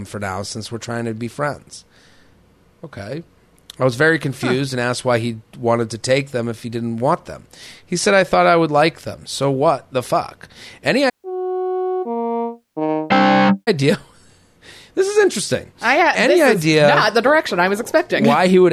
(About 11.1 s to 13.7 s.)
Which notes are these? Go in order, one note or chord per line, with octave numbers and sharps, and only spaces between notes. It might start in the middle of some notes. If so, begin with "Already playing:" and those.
F#4
A#3
D#3
G3 D4 C5 G5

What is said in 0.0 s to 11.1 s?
for now since we're trying to be friends. Okay. I was very confused and asked why he wanted to take them if he didn't want them. He said I thought I would like them. So what the fuck? Any